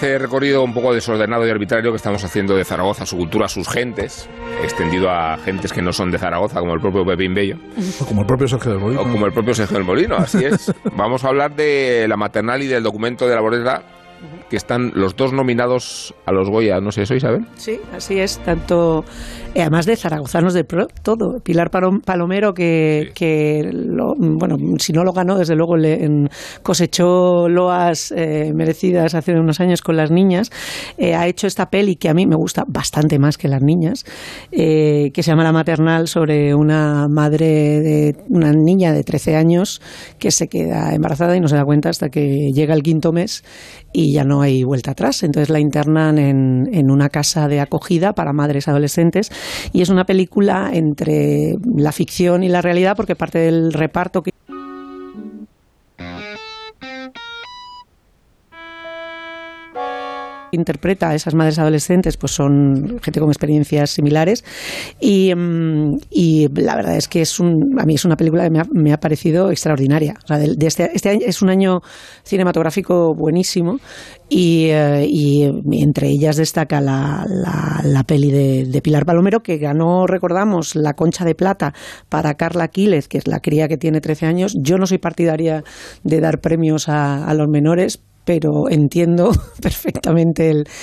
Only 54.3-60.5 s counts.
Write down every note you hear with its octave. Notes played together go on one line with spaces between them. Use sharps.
C#4 F#4 D#6
G#3 A3 D4
F2
G#3
A4
C4
A#4
B5
E4
E5
C#4 B4 C#5 D5 F#5 G#5